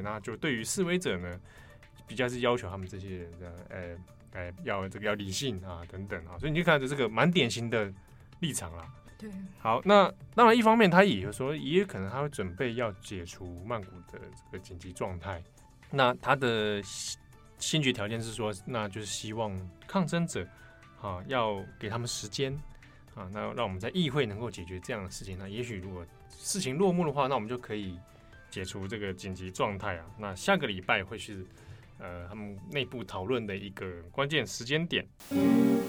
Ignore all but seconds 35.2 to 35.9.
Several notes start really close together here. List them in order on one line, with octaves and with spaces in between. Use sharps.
C#4 G3 C3 A#3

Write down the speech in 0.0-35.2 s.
那就对于示威者呢，比较是要求他们这些人的，呃呃，要这个要理性啊等等啊。所以你就看着这个蛮典型的立场了。好，那当然，一方面他也有说，也有可能他会准备要解除曼谷的这个紧急状态。那他的先决条件是说，那就是希望抗争者啊要给他们时间啊，那让我们在议会能够解决这样的事情。那也许如果事情落幕的话，那我们就可以解除这个紧急状态啊。那下个礼拜会是呃他们内部讨论的一个关键时间点。